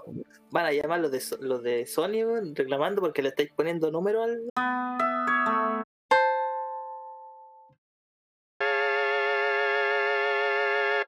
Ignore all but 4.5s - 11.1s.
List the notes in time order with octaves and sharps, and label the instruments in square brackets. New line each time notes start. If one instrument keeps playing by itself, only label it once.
[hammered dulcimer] B3
E5
C#5
A3
[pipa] C5 [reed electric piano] A5
[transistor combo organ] G#4 C#5 F5 A5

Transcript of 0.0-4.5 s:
tiempo. Van a llamar los de, los de Sony reclamando porque le estáis poniendo número al,